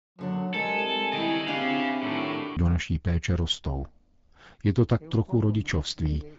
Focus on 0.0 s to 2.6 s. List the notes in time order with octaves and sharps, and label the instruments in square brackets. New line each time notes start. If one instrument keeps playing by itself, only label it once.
[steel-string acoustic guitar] F#2 D3 D4 [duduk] F#3
[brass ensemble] C2 G#5 [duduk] G#3 [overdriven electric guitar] A4 [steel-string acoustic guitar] A#4
[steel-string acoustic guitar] D#3 [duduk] E4 [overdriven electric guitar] D#5 G5
[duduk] C4 [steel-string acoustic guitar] D4 E4 G4 [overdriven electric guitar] G#4 F5
[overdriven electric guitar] A2 [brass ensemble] D#3 F#3